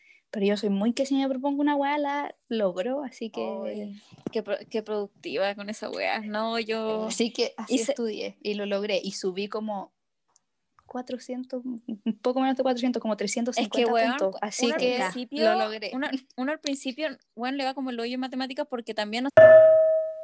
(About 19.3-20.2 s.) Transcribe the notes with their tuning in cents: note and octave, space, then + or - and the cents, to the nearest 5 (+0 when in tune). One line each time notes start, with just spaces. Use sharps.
D#5 +40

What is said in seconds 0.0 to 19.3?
pero yo soy muy que si me propongo una weá la logro, así que, Ay, qué, qué productiva con esa weá. No, yo. así que así Hice- estudié y lo logré. Y subí como 400, un poco menos de 400, como 350 Es que, weón, puntos. Así uno al que principio, lo logré. Uno, uno al principio, bueno, le va como el hoyo en matemáticas porque también no